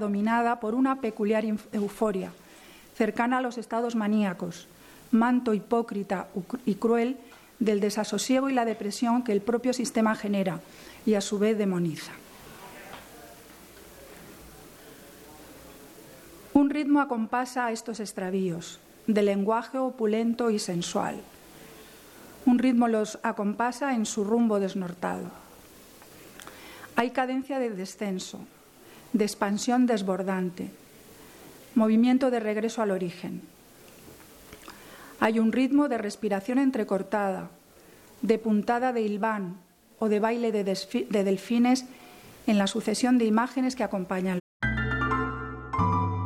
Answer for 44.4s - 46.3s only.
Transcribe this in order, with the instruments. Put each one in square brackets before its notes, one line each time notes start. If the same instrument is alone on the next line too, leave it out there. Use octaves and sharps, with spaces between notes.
[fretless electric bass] B1 B2 A3 [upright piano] G6 B6
[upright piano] F6 A6
F6 A6
D6 F6
C6 E6
C6
[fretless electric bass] G2 F3 B3 [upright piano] B5 D6
[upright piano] B5 D6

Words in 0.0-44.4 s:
dominada por una peculiar euforia, cercana a los estados maníacos, manto hipócrita y cruel del desasosiego y la depresión que el propio sistema genera y a su vez demoniza. Un ritmo acompasa a estos extravíos, de lenguaje opulento y sensual, un ritmo los acompasa en su rumbo desnortado. Hay cadencia de descenso, de expansión desbordante, movimiento de regreso al origen. Hay un ritmo de respiración entrecortada, de puntada de hilván o de baile de, de delfines en la sucesión de imágenes que acompañan